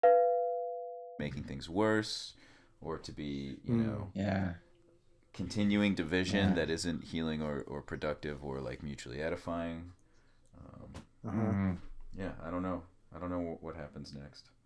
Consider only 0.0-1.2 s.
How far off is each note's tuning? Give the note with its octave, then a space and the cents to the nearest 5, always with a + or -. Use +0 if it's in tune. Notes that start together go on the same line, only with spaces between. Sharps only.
B4 +0 F5 -20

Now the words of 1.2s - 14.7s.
making things worse, or to be you Mm. know Yeah. continuing division Yeah. that isn't healing or or productive or like mutually edifying. Um. Mhm. yeah, I don't know. I don't know what, what happens next.